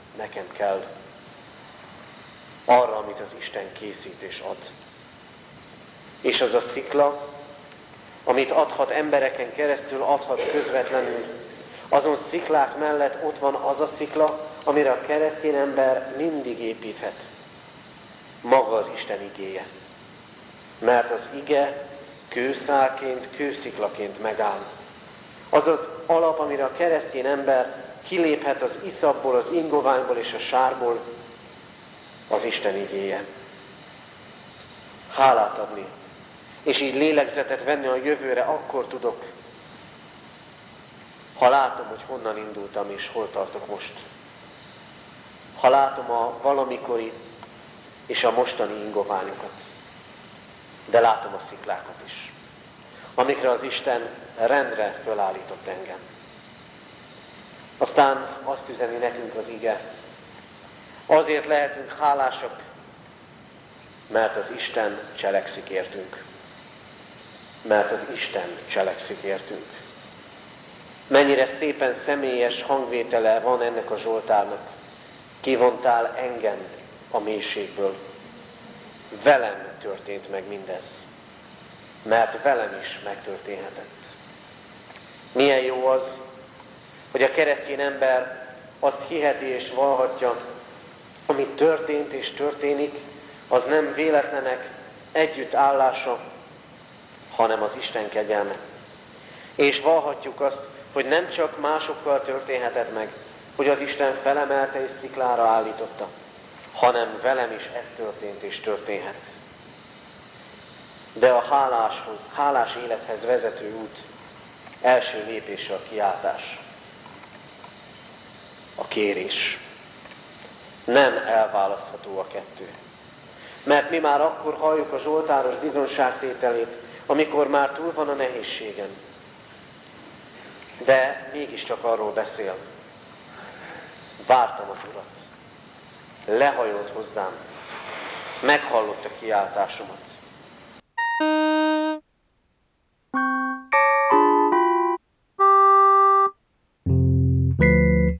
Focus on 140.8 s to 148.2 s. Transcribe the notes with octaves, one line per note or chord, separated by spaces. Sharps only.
A#5
D#4
C4 C#6 G6
C#5 A5 D6 A#6 C#7 D7
D4 F4 G#4 A5 B5 C6
F4 F#4 G5 B5
G4
F2 C3
D2 F3 B4 B6 C7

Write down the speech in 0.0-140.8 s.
nekem kell arra, amit az Isten készít és ad. És az a szikla, amit adhat embereken keresztül, adhat közvetlenül, azon sziklák mellett ott van az a szikla, amire a keresztény ember mindig építhet. Maga az Isten igéje. Mert az ige kőszálként, kősziklaként megáll. Az az alap, amire a keresztény ember kiléphet az iszapból, az ingoványból és a sárból, az Isten igéje. Hálát adni, és így lélegzetet venni a jövőre, akkor tudok, ha látom, hogy honnan indultam és hol tartok most. Ha látom a valamikori és a mostani ingoványokat, de látom a sziklákat is, amikre az Isten rendre fölállított engem. Aztán azt üzeni nekünk az ige. Azért lehetünk hálásak, mert az Isten cselekszik értünk. Mert az Isten cselekszik értünk. Mennyire szépen személyes hangvétele van ennek a Zsoltárnak. Kivontál engem a mélységből. Velem történt meg mindez. Mert velem is megtörténhetett. Milyen jó az, hogy a keresztény ember azt hiheti és valhatja, ami történt és történik, az nem véletlenek együttállása, hanem az Isten kegyelme. És valhatjuk azt, hogy nem csak másokkal történhetett meg, hogy az Isten felemelte és sziklára állította, hanem velem is ez történt és történhet. De a háláshoz, hálás élethez vezető út első lépése a kiáltás a kérés. Nem elválasztható a kettő. Mert mi már akkor halljuk a Zsoltáros bizonságtételét, amikor már túl van a nehézségen. De mégiscsak arról beszél. Vártam az Urat. Lehajolt hozzám. Meghallotta kiáltásomat.